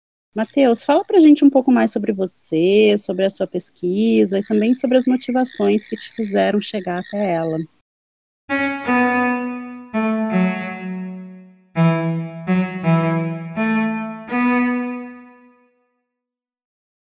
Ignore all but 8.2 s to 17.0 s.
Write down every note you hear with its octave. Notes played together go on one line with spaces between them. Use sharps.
C#4
B3
A3
F#3
E3
F#3
E3
A3
B3